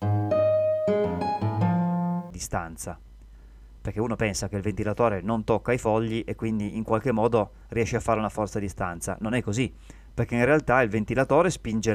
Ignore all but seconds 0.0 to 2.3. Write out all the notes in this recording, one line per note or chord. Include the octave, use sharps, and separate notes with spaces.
G#2
D#5
G#3
F2
G#5
A2
F3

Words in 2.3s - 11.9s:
distanza, perché uno pensa che il ventilatore non tocca i fogli e quindi in qualche modo riesce a fare una forza a distanza. Non è così, perché in realtà il ventilatore spinge